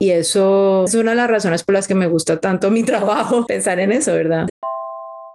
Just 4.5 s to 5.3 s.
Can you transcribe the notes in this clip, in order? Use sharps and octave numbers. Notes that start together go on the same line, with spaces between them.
E5 G5 C6